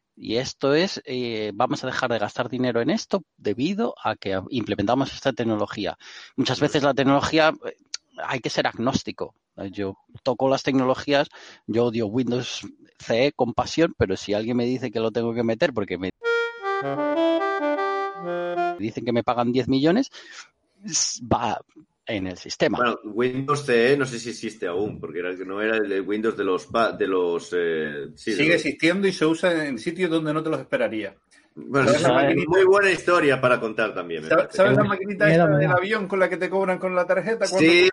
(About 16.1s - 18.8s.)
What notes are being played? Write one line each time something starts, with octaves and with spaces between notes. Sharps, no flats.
A#4
G4
C#3
D4
E4
G4
D4
G4
F3
F4